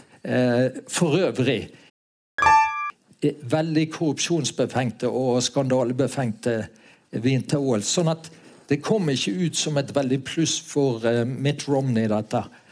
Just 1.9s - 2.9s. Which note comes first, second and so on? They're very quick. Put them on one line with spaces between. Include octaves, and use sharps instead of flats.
G#6 D6 A5